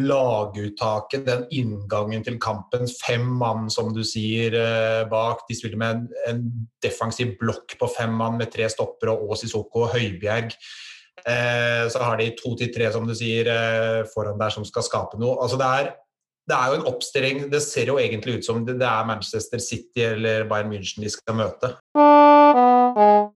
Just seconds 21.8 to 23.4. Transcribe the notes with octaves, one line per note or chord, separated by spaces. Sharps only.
D4
B3
G#3